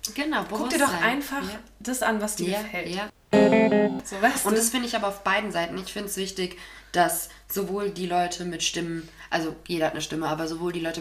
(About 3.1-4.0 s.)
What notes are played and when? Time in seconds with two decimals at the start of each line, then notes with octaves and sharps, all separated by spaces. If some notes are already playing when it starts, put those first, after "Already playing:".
3.33 C2 C3 F3 G#3
3.52 A3
3.72 G#3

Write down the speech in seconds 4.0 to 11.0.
So, weißt und das finde ich aber auf beiden Seiten. Ich finde es wichtig, dass sowohl die Leute mit Stimmen, also jeder hat eine Stimme, aber sowohl die Leute